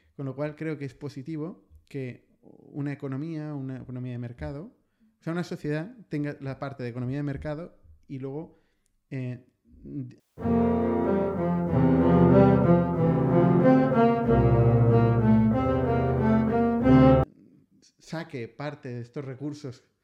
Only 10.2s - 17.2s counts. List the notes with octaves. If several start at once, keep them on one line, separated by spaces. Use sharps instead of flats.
F2 C3 A#3
G3
F3
E2 C3 E3
F3
G3
F3
D2 C3 E3
F3
C4
A#3
C2 A#2 A#3
A#3
A3
E2 C3 C4
A#3
A3
A#3
D2 C3 C4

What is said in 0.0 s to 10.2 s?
Con lo cual creo que es positivo que una economía, una economía de mercado, o sea, una sociedad tenga la parte de economía de mercado y luego eh,